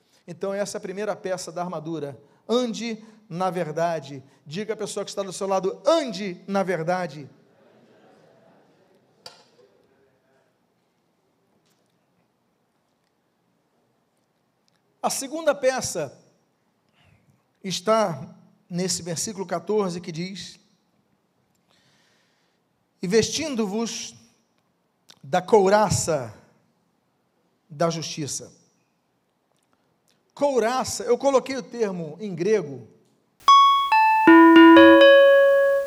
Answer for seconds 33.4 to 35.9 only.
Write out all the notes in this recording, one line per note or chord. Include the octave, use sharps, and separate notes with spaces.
C#6
A5
E4
E4
C#5
C#5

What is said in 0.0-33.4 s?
Então, essa é a primeira peça da armadura. Ande na verdade. Diga à pessoa que está do seu lado: ande na verdade. A segunda peça está nesse versículo 14 que diz: E vestindo-vos da couraça da justiça. Couraça, eu coloquei o termo em grego